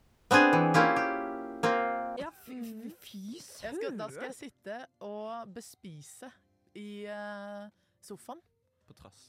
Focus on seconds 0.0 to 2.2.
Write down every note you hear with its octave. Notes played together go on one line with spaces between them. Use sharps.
B3 C4 D4 G#4 G#5
E3
A#3 C#4 E4 F4 G4
G4
A#3 C4 F4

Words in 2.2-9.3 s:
Ja, fy, søren! da skal jeg sitte og bespise i uh, sofaen. På trass.